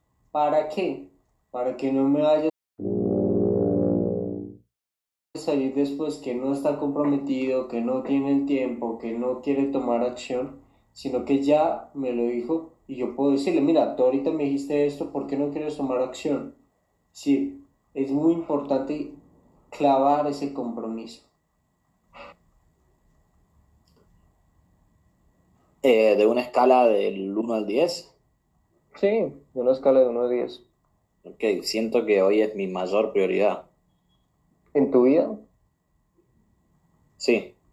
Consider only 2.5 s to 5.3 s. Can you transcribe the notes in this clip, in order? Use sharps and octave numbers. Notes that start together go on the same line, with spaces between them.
A#1 G2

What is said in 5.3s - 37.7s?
a salir después que no está comprometido, que no tiene el tiempo, que no quiere tomar acción, sino que ya me lo dijo y yo puedo decirle, mira, tú ahorita me dijiste esto, ¿por qué no quieres tomar acción? Sí, es muy importante clavar ese compromiso. Eh, ¿De una escala del 1 al 10? Sí, de una escala de 1 al 10. Ok, siento que hoy es mi mayor prioridad en tu vida? Sí,